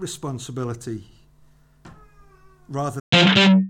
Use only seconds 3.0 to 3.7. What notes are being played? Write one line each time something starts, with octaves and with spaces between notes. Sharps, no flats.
F3
G3